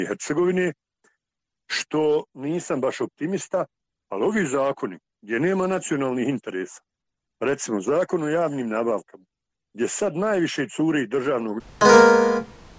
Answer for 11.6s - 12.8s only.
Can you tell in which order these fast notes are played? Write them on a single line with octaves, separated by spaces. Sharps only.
G#3 B3 A#4 A#3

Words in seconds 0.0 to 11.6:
i Hercegovine, što nisam baš optimista, ali ovi zakoni gdje nema nacionalnih interesa, recimo zakon o javnim nabavkama, gdje sad najviše curi državnog